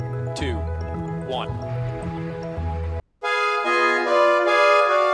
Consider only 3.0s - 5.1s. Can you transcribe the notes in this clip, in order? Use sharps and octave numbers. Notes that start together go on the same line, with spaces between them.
G#4 B4 F5 G#5
B3 F4 G#4 D#5 G#5
F4 B4 D5
G#4 B4 D5 F5 G#5
F#4 D5 F5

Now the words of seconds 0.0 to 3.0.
two, one.